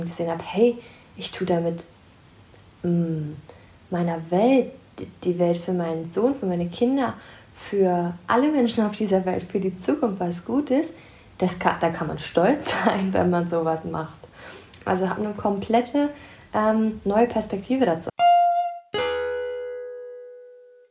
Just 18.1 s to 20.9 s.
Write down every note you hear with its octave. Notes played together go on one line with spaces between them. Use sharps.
F5
G#4 B4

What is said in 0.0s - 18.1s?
und gesehen habe, hey, ich tue damit mh, mm, meiner Welt, die Welt für meinen Sohn, für meine Kinder, für alle Menschen auf dieser Welt, für die Zukunft was Gutes, das kann, da kann man stolz sein, wenn man sowas macht. Also habe eine komplette ähm, neue Perspektive dazu